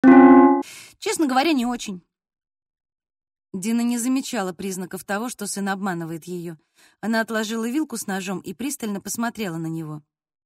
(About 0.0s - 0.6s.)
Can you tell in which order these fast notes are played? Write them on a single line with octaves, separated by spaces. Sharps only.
C4 F4 C#4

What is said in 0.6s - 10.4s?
честно говоря, не очень. Дина не замечала признаков того, что сын обманывает ее. Она отложила вилку с ножом и пристально посмотрела на него.